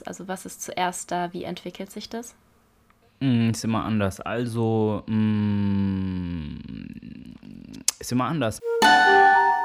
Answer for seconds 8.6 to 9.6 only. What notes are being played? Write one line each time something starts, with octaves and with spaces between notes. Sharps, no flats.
A#4
D4 F#5 A5
G4 G5
A#5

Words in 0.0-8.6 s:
Also was ist zuerst da? Wie entwickelt sich das? Mm, ist immer anders. Also, mm, ist immer anders.